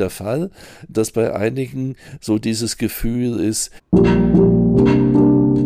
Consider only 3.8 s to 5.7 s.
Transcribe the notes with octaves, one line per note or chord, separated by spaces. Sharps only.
A#1 A#2 G3
A#1 A#2 G3
C3 G3 A#3 D4
C3 G3 A#3 D4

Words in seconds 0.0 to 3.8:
der Fall, dass bei einigen so dieses Gefühl ist,